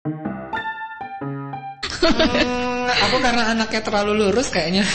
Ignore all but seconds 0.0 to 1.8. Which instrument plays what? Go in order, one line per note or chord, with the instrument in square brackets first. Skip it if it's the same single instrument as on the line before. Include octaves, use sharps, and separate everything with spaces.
[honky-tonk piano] D#3
C2
A5 F6 A6
G5
C#3
G5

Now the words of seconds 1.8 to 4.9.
Hmm, aku karena anaknya terlalu lurus kayaknya.